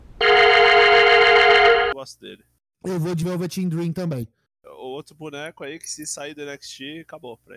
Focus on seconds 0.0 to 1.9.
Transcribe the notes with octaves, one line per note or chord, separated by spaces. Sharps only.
G#4 A#4 F5 F#5 C6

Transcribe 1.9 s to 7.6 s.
gosto dele. Eu vou de Velveteen Dream também. O outro boneco aí que se sair do NXT, acabou pra